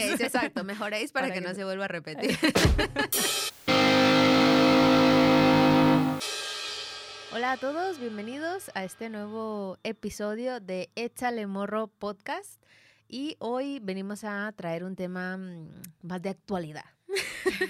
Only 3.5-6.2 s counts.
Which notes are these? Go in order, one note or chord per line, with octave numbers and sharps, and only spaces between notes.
D#3 C4